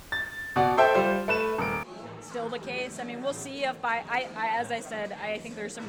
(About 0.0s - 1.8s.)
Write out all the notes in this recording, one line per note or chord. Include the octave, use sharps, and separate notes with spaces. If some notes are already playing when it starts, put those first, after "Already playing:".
A6
B2 F#4 D5
A4 C5 E5 G5
G3 F4 C5
A3 B4 E7
D#1 A#4 D7